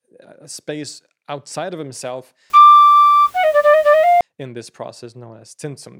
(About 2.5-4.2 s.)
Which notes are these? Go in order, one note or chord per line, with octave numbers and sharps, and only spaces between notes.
D6
F#5
D#5
D5
D5
D#5
D5
D#5
F5